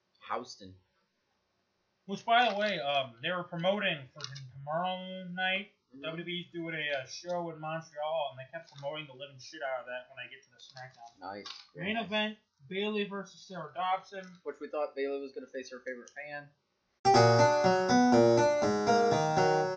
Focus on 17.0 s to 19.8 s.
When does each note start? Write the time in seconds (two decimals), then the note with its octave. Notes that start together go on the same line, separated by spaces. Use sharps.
17.05 G4
17.14 A#2 F#4 G#4
17.39 D4
17.64 F#3
17.89 B3
18.12 A#2
18.37 D4
18.62 G#2
18.87 A#3
19.11 D#3
19.37 F#3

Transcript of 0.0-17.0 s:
Houston. Which, by the way, um, they were promoting for tomorrow night. Mhm. WWE's doing a uh, show in Montreal, and they kept promoting the living shit out of that when I get to the SmackDown. Nice. Main event: Bayley versus Sarah Dobson. Which we thought Bayley was going to face her favorite fan.